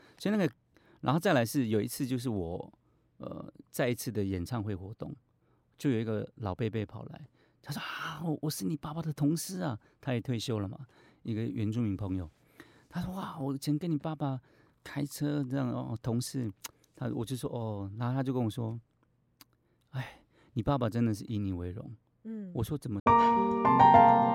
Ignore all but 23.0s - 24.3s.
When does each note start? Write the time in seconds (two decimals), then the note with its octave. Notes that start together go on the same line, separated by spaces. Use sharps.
23.06 A#3 A#5 D6
23.35 G3
23.64 C3 A5 C6
23.79 G5 A#5
23.94 A#3 F5 A5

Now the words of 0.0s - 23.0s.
所以那个，然后再来是有一次，就是我。呃，再一次的演唱会活动，就有一个老贝贝跑来，他说啊，我我是你爸爸的同事啊，他也退休了嘛，一个原住民朋友，他说哇，我以前跟你爸爸开车这样哦，同事，他我就说哦，然后他就跟我说，哎，你爸爸真的是以你为荣，嗯，我说怎么？